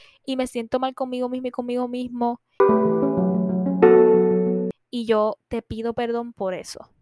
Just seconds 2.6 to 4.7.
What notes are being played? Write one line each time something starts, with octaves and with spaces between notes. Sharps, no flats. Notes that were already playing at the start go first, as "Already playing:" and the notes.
Already playing: G4 B4
A3
E3
C#4
F#3
A3
F#3
C#4
B3 F#4 A4
B3
F#3
F#3
B3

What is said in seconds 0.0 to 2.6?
y me siento mal conmigo mismo y conmigo mismo